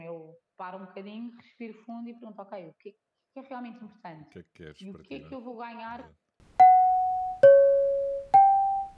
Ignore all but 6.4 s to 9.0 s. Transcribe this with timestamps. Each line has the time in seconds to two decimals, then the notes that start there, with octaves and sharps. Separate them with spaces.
6.60 F#5
7.43 C#5
8.34 G5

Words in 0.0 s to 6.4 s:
Eu paro um bocadinho, respiro fundo e pergunto, ok, o que, que é realmente importante? O que é que queres e o que é que eu vou ganhar